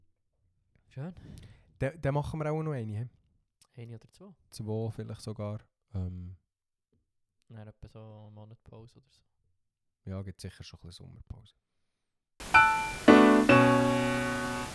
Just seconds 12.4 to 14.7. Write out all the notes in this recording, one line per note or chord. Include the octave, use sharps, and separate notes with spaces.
A5 E6 F#6 D7
A3 B3 D4 F#4
B2 C#4 E7